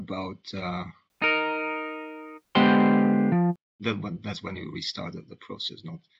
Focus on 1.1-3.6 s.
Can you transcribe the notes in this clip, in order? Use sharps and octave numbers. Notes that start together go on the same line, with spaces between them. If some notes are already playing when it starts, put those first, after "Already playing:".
D#4 A#4
D3 G#3 B3 G4 C5 C6
F3